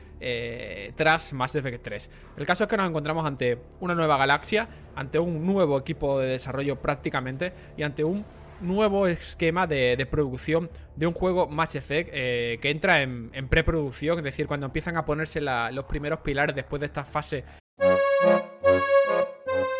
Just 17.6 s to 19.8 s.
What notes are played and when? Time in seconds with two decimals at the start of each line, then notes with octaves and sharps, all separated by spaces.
17.80 F#2 C#5
18.22 F3 G#3
18.63 F#2 C#5
19.06 F3 G#3
19.47 F#2 C5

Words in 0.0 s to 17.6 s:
eh, tras Mass Effect 3. El caso es que nos encontramos ante una nueva galaxia, ante un nuevo equipo de desarrollo prácticamente y ante un nuevo esquema de, producción de un juego Mass Effect que entra en, preproducción, es decir, cuando empiezan a ponerse los primeros pilares después de esta fase